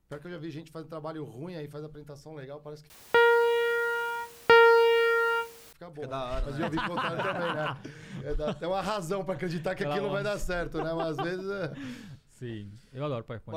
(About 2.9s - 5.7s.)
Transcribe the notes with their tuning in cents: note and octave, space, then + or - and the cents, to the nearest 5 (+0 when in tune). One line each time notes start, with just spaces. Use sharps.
A#4 +10
A#4 -15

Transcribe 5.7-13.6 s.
fica bom. Fica da hora, Mas né? eu vi contrário também, né? É, dá até uma razão pra acreditar que Pelo aquilo vai dar certo, né? Mas às vezes. é- Sim. Eu adoro PowerPoint.